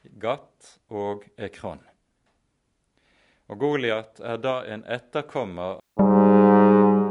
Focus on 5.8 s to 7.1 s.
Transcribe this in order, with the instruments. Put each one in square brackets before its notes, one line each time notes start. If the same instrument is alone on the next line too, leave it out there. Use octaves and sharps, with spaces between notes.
[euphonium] G#2 [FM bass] G3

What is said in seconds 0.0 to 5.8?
Gat og Ekron. Og Goliat er da en etterkommer